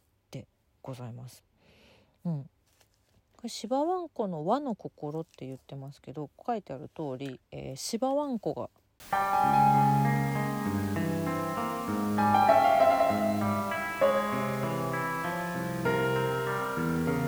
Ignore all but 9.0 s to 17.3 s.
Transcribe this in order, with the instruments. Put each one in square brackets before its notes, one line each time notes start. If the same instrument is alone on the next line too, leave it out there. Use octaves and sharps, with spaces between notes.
[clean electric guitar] G3 [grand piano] G5
[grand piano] G#5
[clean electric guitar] C#2
[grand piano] G#5
[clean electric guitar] C#3
A#3
G#3
G2
E3
C4
A#3
G#2
[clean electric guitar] G3 [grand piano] G#5
[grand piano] G5
[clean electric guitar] C#4 [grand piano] E5
[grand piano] F5
[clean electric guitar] C4 [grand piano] E5
[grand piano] F5
E5
[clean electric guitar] G#2
G3
E4
[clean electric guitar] G#3 [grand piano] C#5
[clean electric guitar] C3
E3
E4
F3
C2
[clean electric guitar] C3 [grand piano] A#4
[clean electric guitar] C4
G3
E2
[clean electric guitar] C#3 [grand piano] A#4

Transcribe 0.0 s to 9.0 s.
でございます。うん、これ芝わんこの和の心って言ってますけど書いてある通り、えー、芝わんこが